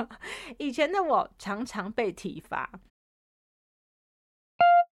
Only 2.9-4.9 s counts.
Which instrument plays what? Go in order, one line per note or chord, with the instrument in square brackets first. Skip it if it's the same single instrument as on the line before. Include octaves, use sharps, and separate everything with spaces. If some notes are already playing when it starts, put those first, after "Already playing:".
[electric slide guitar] F5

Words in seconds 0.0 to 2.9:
以前的我常常被体罚，